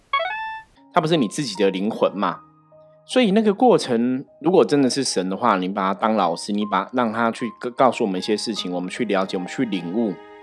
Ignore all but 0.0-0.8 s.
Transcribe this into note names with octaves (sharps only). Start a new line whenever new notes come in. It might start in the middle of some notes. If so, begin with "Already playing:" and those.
C#6
E5
F#5
A5